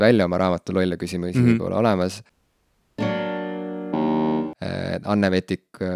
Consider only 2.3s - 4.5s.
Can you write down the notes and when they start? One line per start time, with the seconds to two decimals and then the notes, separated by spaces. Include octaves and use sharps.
2.98 F#3 A#3 D4
3.93 D#2